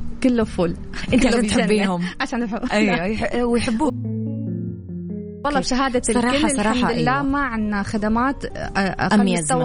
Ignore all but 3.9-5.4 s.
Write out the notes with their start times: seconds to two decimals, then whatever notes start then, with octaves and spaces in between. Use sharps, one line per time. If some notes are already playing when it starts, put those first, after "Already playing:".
Already playing: A2 B3
4.05 A3
4.26 C#4
4.47 F3
4.68 F#2
4.89 F3
5.10 G#3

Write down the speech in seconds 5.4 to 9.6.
والله بشهادة صراحة الكل صراحة الحمد لله أيوة. ما عندنا خدمات أقل مستوى